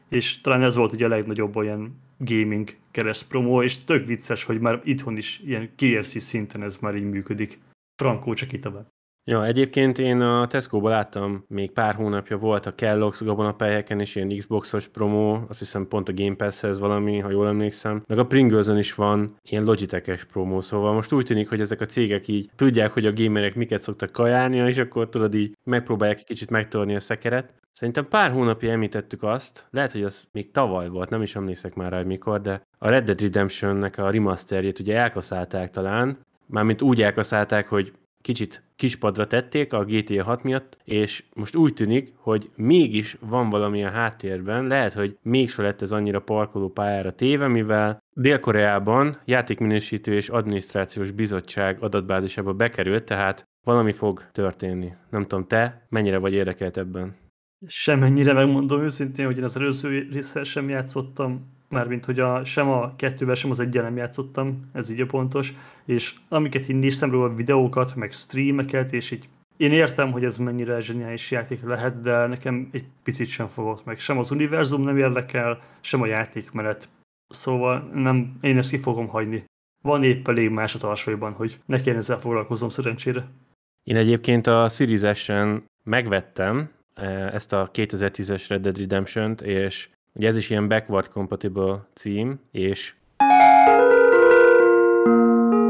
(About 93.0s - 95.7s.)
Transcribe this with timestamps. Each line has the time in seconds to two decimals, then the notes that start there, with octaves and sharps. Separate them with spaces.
93.20 C#4 G#5
93.30 F#5
93.40 F5 G#5
93.67 G#4 A#4
93.79 B4
93.91 A#4
94.12 F4 A#4
94.22 B4
94.31 A#4
94.60 F4
95.06 A#3
95.52 G#4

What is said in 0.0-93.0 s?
és talán ez volt ugye a legnagyobb olyan gaming kereszt promó, és tök vicces, hogy már itthon is ilyen KFC szinten ez már így működik. Frankó csak itt a Ja, egyébként én a Tesco-ba láttam, még pár hónapja volt a Kellogg's gabonapelyeken is ilyen Xboxos promó, azt hiszem pont a Game Pass-hez valami, ha jól emlékszem. Meg a pringles is van ilyen Logitech-es promó, szóval most úgy tűnik, hogy ezek a cégek így tudják, hogy a gamerek miket szoktak kajálni, és akkor tudod így megpróbálják egy kicsit megtorni a szekeret. Szerintem pár hónapja említettük azt, lehet, hogy az még tavaly volt, nem is emlékszek már rá, mikor, de a Red Dead Redemption-nek a remasterjét ugye elkaszálták talán, mármint úgy elkaszálták, hogy kicsit kispadra tették a GTA 6 miatt, és most úgy tűnik, hogy mégis van valami a háttérben, lehet, hogy mégsem lett ez annyira parkoló pályára téve, mivel Dél-Koreában játékminősítő és adminisztrációs bizottság adatbázisába bekerült, tehát valami fog történni. Nem tudom, te mennyire vagy érdekelt ebben? Semennyire megmondom őszintén, hogy én az előző résszel sem játszottam, mármint hogy a, sem a kettővel, sem az egyen nem játszottam, ez így a pontos, és amiket én néztem róla videókat, meg streameket, és így én értem, hogy ez mennyire zseniális játék lehet, de nekem egy picit sem fogott meg. Sem az univerzum nem érdekel, sem a játékmenet. Szóval nem, én ezt ki fogom hagyni. Van épp elég más a tarsajban, hogy ne kelljen ezzel foglalkozom szerencsére. Én egyébként a Series megvettem ezt a 2010-es Red Dead Redemption-t, és Ugye ez is ilyen backward compatible cím, és